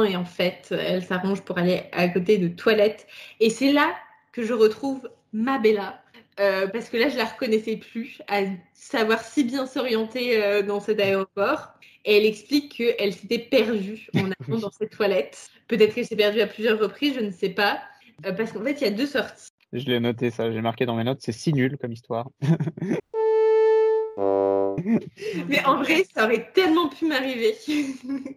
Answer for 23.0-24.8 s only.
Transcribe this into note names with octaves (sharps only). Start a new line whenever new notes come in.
A4
G2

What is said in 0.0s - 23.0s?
et en fait, elle s'arrange pour aller à côté de toilettes. Et c'est là que je retrouve ma Bella. Parce que là, je la reconnaissais plus, à savoir si bien s'orienter dans cet aéroport. Et elle explique qu'elle s'était perdue en allant dans cette toilette. Peut-être qu'elle s'est perdue à plusieurs reprises, je ne sais pas. Euh, parce qu'en fait, il y a deux sorties. Je l'ai noté ça, j'ai marqué dans mes notes, c'est si nul comme histoire.